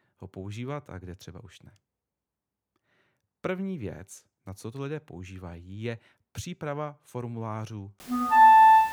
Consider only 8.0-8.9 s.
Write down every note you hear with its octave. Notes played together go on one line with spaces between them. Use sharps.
B3
A5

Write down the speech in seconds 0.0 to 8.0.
ho používat a kde třeba už ne. První věc, na co to lidé používají, je příprava formulářů